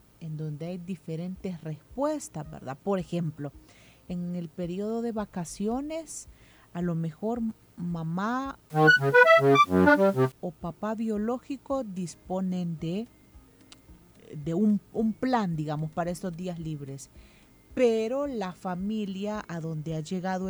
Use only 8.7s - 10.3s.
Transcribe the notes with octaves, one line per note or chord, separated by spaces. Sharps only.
D#3
F#6
C#3
B4
E5
C#3
D6
F#2
D4
G3
C3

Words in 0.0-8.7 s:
en donde hay diferentes respuestas, verdad? Por ejemplo, en el periodo de vacaciones, a lo mejor mamá